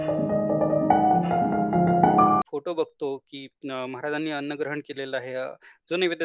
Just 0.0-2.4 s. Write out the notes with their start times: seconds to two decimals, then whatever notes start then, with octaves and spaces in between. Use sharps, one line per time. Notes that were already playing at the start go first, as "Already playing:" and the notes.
Already playing: D#3 D#5
0.08 D5
0.18 G#3 D#4
0.29 D#5
0.49 D#3 D5
0.61 D5
0.70 D#5
0.80 G#3 D#4
0.90 F#5
1.11 F3 F#5
1.31 F5
1.42 G#3 D#4
1.52 F5
1.73 F3 F5
1.87 F5
2.03 G#3 D#4 F#5
2.18 D6